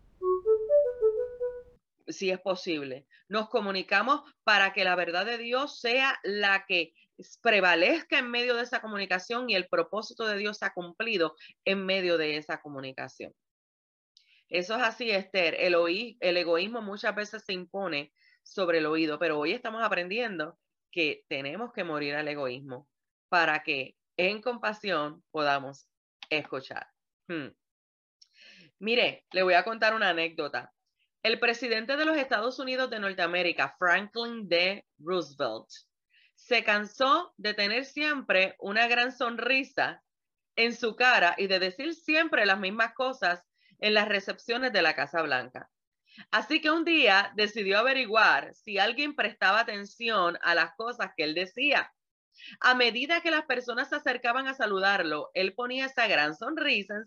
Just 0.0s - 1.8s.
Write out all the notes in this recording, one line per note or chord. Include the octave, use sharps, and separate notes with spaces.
F#4
A4
D5
B4
A4
B4
B4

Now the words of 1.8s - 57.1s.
si es posible. Nos comunicamos para que la verdad de Dios sea la que prevalezca en medio de esa comunicación y el propósito de Dios ha cumplido en medio de esa comunicación. Eso es así, Esther. El, el egoísmo muchas veces se impone sobre el oído, pero hoy estamos aprendiendo que tenemos que morir al egoísmo para que en compasión podamos escuchar. Hmm. Mire, le voy a contar una anécdota. El presidente de los Estados Unidos de Norteamérica, Franklin D. Roosevelt, se cansó de tener siempre una gran sonrisa en su cara y de decir siempre las mismas cosas en las recepciones de la Casa Blanca. Así que un día decidió averiguar si alguien prestaba atención a las cosas que él decía. A medida que las personas se acercaban a saludarlo, él ponía esa gran sonrisa en